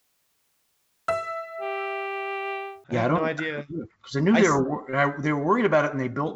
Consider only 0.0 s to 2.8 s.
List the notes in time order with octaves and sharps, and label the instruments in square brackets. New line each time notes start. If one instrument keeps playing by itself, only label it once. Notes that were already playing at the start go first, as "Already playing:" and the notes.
[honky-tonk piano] E5 E6
[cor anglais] G4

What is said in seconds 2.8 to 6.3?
Yeah, I have don't no idea. because I knew I they were I- they were worried about it, and they built